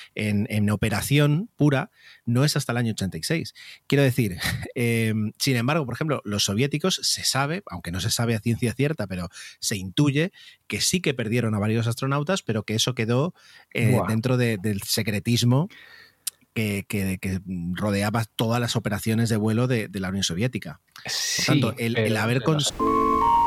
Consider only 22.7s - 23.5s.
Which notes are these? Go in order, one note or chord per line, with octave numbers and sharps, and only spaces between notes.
A#3 C#4 E4 A4 C6
C#6
C6
A#5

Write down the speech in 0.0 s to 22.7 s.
en, en, operación pura, no es hasta el año 86. Quiero decir, eh, sin embargo, por ejemplo, los soviéticos se sabe, aunque no se sabe a ciencia cierta, pero se intuye que sí que perdieron a varios astronautas, pero que eso quedó eh, dentro de, del secretismo que, que, que, rodeaba todas las operaciones de vuelo de, de la Unión Soviética. Sí, Por tanto, el, el haber...